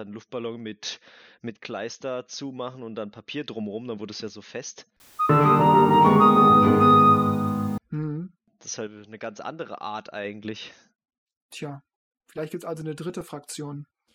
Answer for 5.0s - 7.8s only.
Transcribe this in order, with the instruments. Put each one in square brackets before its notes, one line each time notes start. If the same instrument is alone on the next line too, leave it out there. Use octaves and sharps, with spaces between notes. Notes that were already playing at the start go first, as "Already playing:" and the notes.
[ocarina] D#6
[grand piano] D3 [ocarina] E6
[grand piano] G3 A#3 [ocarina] D#6
[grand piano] D3 [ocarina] A#5
[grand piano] G3 A#3 [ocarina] A#5
[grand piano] D#3 [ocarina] A#5
[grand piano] G#3 B3 [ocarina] C#6
[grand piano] D#3 [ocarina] D#6
[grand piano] G#3 B3 [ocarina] D#6
[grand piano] G#2
D#3 G#3 B3
[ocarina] D#6